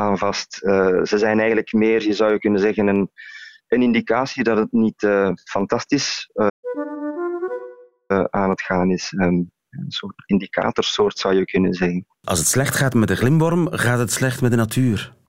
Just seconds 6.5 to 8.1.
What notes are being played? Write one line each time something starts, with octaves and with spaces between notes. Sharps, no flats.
B4
D4
D4
D4
F4
F4
F#4
B4